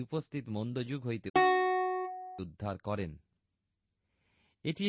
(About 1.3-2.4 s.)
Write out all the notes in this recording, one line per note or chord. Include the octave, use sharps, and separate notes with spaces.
F#4